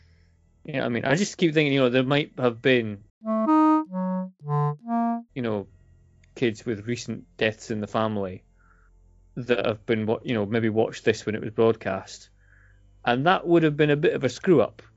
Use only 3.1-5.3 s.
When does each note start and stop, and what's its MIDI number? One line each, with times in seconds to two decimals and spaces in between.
3.24 3.46 57
3.47 3.78 63
3.89 4.23 54
4.43 4.69 50
4.83 5.15 58